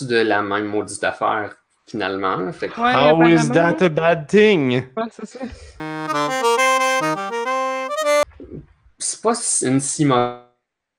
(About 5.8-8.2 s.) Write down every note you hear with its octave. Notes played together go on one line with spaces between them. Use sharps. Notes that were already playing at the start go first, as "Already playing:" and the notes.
Already playing: D#3
D#4
D3 D4
C4
A#3 A#4
C4 C5
C4 C5
D#3 D#4
G3 G4
A#3 A#4
C4 C5
D5
D#5
D4 D5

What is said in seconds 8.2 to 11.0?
c'est pas une si mauvaise